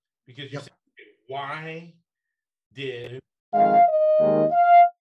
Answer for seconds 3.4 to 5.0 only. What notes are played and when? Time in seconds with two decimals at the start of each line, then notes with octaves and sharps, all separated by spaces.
3.54 F2 D#3 G#3 F5
3.87 D#5
4.19 D#2 D#3 G#3
4.52 F5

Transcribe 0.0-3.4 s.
Because you Yep. say, why did